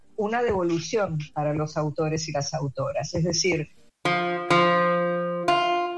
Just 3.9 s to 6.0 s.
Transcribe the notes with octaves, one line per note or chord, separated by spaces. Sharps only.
F3
F3
F4